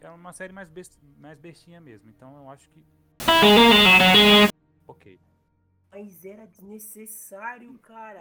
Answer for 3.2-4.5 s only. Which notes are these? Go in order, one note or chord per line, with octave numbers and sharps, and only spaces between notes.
E4
G#3
A#3
G#3
F#3
F#3
G#3